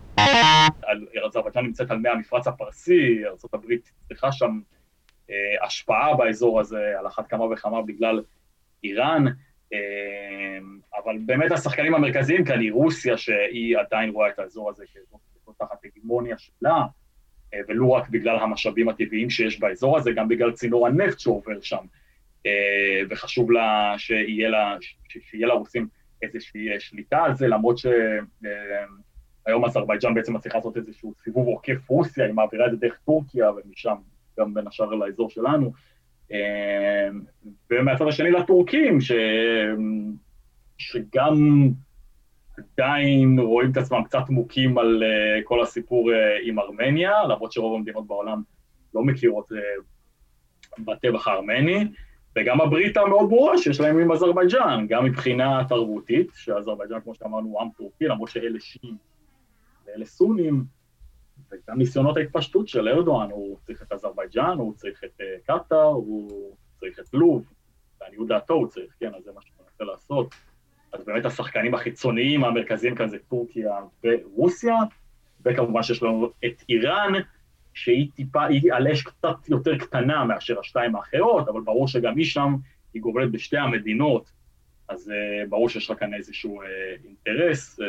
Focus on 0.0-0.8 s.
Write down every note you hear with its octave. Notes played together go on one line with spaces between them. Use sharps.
G#2
C#4
A#3
D#3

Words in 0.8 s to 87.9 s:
ארה"ב נמצאת על מי המפרץ הפרסי, ארה"ב צריכה שם אה, השפעה באזור הזה, על אחת כמה וכמה בגלל איראן, אבל באמת השחקנים המרכזיים כאן היא רוסיה, שהיא עדיין רואה את האזור הזה תחת הגמוניה שלה, אה, ולא רק בגלל המשאבים הטבעיים שיש באזור הזה, גם בגלל צינור הנפט שעובר שם, אה, וחשוב לה שיהיה, לה, שיהיה לרוסים איזושהי אה, שליטה על זה, למרות שהיום אזרבייג'אן בעצם מצליחה לעשות איזשהו סיבוב עוקף רוסיה, היא מעבירה את זה דרך טורקיה, ומשם גם בין השאר לאזור שלנו. ומהצד השני לטורקים, ש... שגם עדיין רואים את עצמם קצת מוכים על uh, כל הסיפור uh, עם ארמניה, למרות שרוב המדינות בעולם לא מכירות uh, בטבח הארמני, וגם הברית המאוד ברורה שיש להם עם אזרבייג'אן, גם מבחינה תרבותית, שאזרבייג'אן, כמו שאמרנו, הוא עם טורקי, למרות שאלה שיעים ואלה סונים, וגם ניסיונות ההתפשטות של ארדואן, הוא צריך את אזרבייג'אן, הוא צריך את uh, קטאר, הוא צריך את לוב, לעניות דעתו הוא צריך, כן, אז זה מה שהוא מנסה לעשות. אז באמת השחקנים החיצוניים המרכזיים כאן זה טורקיה ורוסיה, וכמובן שיש לנו את איראן, שהיא טיפה, היא על אש קצת יותר קטנה מאשר השתיים האחרות, אבל ברור שגם היא שם, היא גובלת בשתי המדינות, אז uh, ברור שיש לה כאן איזשהו uh, אינטרס,